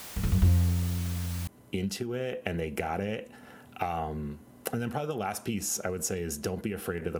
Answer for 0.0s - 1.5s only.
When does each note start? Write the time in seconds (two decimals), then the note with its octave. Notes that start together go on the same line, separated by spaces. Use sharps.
0.16 F#2
0.23 F2
0.32 F#2
0.42 F2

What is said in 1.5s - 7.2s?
into it and they got it. Um, and then probably the last piece I would say is don't be afraid of the